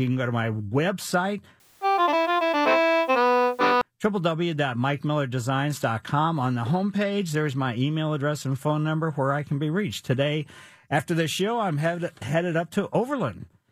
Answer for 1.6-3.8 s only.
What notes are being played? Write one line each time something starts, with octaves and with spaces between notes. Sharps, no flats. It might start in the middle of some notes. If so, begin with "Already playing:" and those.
G4
F4
D4
E4
F4
E4
D4
A3 C4 E4
C4
B3
D3 G3 B3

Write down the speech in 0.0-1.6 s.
You can go to my website,